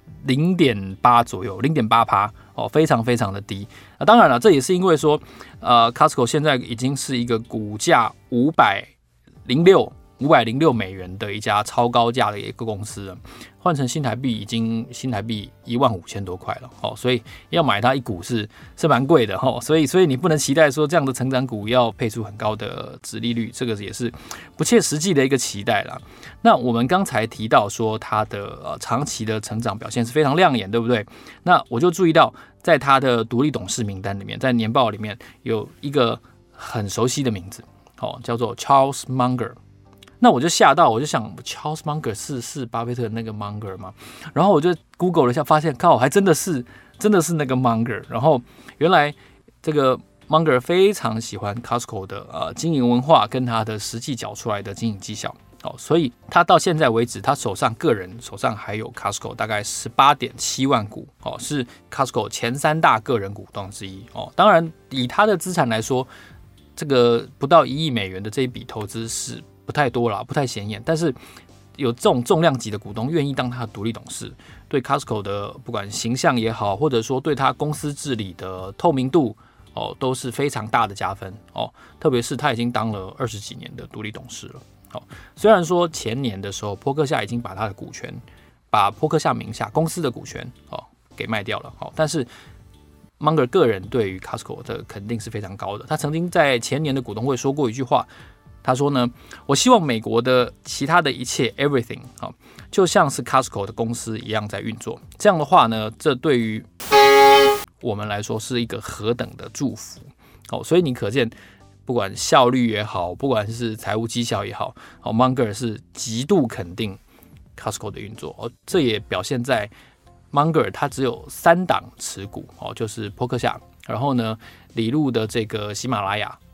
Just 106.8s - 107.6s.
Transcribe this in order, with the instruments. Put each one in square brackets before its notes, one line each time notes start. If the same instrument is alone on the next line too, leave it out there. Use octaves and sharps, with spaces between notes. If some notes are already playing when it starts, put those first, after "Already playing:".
[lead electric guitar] C#4 [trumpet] G#4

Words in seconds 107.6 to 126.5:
我们来说是一个何等的祝福哦。所以你可见，不管效率也好，不管是财务绩效也好，哦，Munger 是极度肯定 Costco 的运作哦。这也表现在 Munger 他只有三档持股哦，就是波克夏，然后呢，李路的这个喜马拉雅，